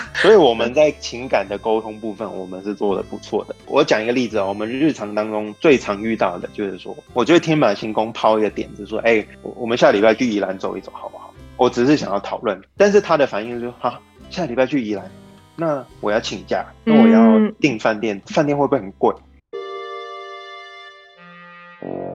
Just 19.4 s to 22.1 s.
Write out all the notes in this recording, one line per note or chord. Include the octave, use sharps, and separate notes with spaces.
G4 A#4 D5 F5 D6
F3
F#1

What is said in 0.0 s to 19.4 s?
所以我们在情感的沟通部分，我们是做的不错的。我讲一个例子哦，我们日常当中最常遇到的就是说，我觉得天马行空抛一个点子，说，哎、我我们下礼拜去宜兰走一走，好不好？我只是想要讨论。但是他的反应是说，好，下礼拜去宜兰，那我要请假，那我要订饭店，饭店会不会很贵？